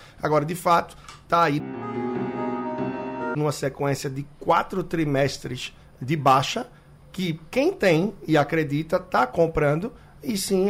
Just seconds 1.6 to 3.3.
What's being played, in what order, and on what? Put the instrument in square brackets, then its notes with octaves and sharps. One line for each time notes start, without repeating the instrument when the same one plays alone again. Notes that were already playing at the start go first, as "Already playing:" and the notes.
Already playing: [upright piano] C2 C3
A#2
[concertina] G#4
[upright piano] B2
[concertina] G#4
[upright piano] C2 C3
[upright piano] B2 [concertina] D#4
[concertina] D#4
[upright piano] C2 C3
[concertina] D#4
[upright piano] B2 [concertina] A#4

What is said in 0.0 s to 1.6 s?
Agora, de fato, está aí